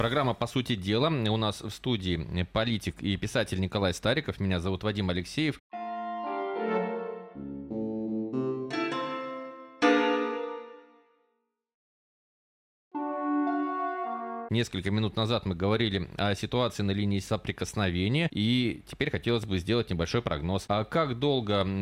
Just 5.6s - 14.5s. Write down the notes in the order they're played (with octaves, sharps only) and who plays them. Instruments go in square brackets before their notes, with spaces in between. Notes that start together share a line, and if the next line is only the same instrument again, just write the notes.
[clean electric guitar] A2 [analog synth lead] F5 [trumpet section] A#5 C6
[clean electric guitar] D4 G4
[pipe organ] F#3 A3 A4 [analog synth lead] A#3 [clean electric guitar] F4 A#4 F5
[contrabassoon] C#2
A2
A2
C3
[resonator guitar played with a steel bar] A3 E4
C4
A#3 D4 G#4 A#4 B4 A5
[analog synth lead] D4 [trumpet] F#4
[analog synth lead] F5
[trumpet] A#3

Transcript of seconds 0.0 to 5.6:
Программа «По сути дела». У нас в студии политик и писатель Николай Стариков. Меня зовут Вадим Алексеев.